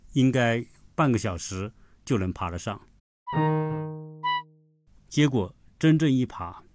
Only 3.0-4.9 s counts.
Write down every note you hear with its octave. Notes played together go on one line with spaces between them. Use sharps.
B5
D#3 A#5
B5